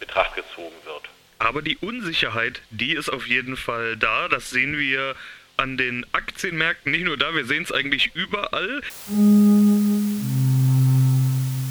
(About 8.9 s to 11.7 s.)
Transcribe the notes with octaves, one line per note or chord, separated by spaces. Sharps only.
G#3
C3